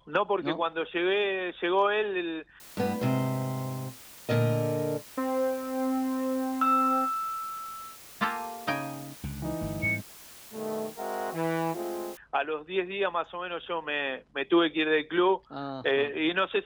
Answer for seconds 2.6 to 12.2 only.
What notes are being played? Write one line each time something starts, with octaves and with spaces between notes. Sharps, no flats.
G2 B3
G#2 C3 C5
A#2 D3 A#4 D#5
C4
E6
A#3 F4 G4 A4 G#5 A#5
C#3 D#4 D#5 G5 G#5
C#2 D3
E3 D#4
G1 A3
G#2 G3 C4 C#7
G2 B2 D#3 A3
G#3 C4 F#4 A#4 E5 F#5
E3
G#3 A3 C4 F4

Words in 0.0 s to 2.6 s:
no porque cuando llegué, llegó él,